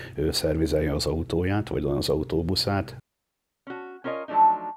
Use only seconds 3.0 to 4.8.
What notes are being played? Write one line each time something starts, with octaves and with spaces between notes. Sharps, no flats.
C#4 F#4
C#4 F4 A#4 C#5 D#5
F3 F#3 A3 D4 D#4